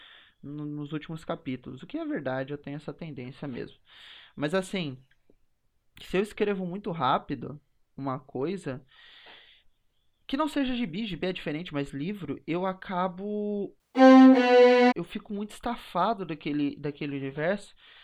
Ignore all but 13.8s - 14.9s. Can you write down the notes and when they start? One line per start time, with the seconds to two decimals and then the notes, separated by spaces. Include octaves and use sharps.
13.98 C4
14.35 B3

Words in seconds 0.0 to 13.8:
No, nos últimos capítulos. O que é verdade, eu tenho essa tendência mesmo. Mas assim. Se eu escrevo muito rápido uma coisa. Que não seja gibi, gibi é diferente, mas livro, eu acabo.